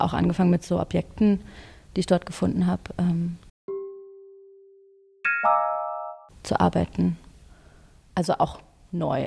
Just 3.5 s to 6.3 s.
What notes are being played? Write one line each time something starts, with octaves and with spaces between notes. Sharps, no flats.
G4
F6 G#6 A#6 C#7 D#7 E7
D#5 F5 G#5 A#5 D6 E6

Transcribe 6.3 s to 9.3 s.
zu arbeiten. Also auch neu.